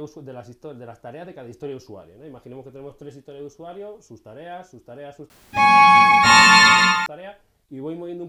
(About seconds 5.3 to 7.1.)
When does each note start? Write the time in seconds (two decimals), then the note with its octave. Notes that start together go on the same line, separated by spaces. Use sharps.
5.55 G#5 C#6
6.24 A5 C6 C#6 D#6 F6 A#6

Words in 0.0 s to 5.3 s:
de las, tareas de cada historia de usuario. ¿no? Imaginemos que tenemos tres historias de usuario, sus tareas, sus tareas, sus